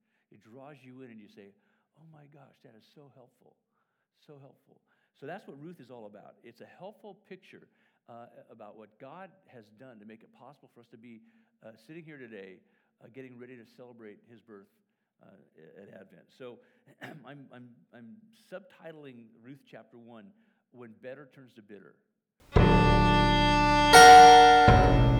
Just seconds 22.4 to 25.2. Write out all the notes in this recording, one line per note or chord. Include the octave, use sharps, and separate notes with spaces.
D#1 F#3 D4
A#4 F#5 A#5
E1 A1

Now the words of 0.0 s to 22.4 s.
It draws you in, and you say, oh my gosh, that is so helpful. So helpful. So that's what Ruth is all about. It's a helpful picture uh, about what God has done to make it possible for us to be uh, sitting here today, uh, getting ready to celebrate his birth uh, at Advent. So I'm, I'm, I'm subtitling Ruth chapter 1 When Better Turns to Bitter.